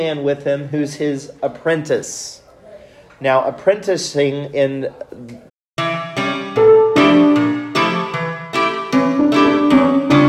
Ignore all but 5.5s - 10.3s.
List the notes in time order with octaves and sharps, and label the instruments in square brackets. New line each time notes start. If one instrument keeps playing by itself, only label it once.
[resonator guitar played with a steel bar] E3
G3 C#4
[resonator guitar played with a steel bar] A#2 [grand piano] A4
[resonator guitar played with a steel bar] F3 A3 E4 G4 [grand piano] D4
[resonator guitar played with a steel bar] A#2
F3 A3 E4 G4
E3
A3 E4 G4
[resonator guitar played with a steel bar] E3 [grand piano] C#4
[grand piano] D4
[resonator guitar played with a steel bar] A3 E4 G4
[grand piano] D4
[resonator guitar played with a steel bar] E2 [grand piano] C#4
[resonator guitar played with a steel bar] C#3 G3 C#4 F4 [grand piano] D4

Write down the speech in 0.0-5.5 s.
man with him who's his apprentice. Now, apprenticing in,